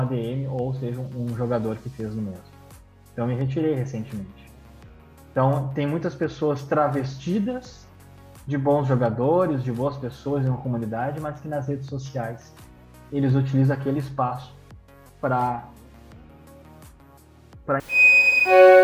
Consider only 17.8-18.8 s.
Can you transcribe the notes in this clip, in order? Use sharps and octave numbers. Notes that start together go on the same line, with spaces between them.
D#7
F#4 C#5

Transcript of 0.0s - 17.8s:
ADM ou seja um, jogador que fez o mesmo. Então me retirei recentemente. Então tem muitas pessoas travestidas de bons jogadores, de boas pessoas em uma comunidade, mas que nas redes sociais eles utilizam aquele espaço para para